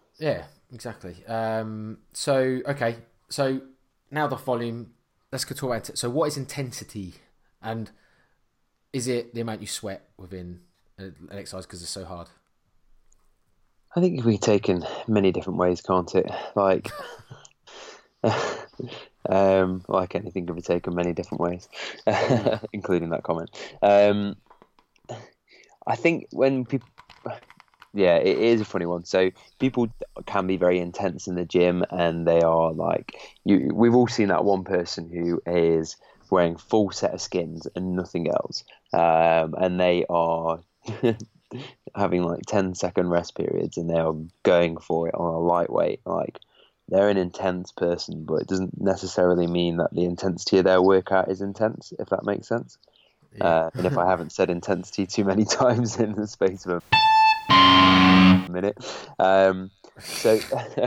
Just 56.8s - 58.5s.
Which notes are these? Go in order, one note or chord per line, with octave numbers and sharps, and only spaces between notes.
A5
F#2 C6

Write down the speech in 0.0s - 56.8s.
Yeah, exactly. Um, so okay, so now the volume. Let's go talk about it. So what is intensity and is it the amount you sweat within an exercise because it's so hard? I think it can be taken many different ways, can't it? Like, um, like anything can be taken many different ways, including that comment. Um, I think when people, yeah, it is a funny one. So people can be very intense in the gym, and they are like, you. We've all seen that one person who is wearing full set of skins and nothing else, um, and they are having like 10 second rest periods, and they are going for it on a lightweight. Like they're an intense person, but it doesn't necessarily mean that the intensity of their workout is intense. If that makes sense. Uh, and if I haven't said intensity too many times in the space of a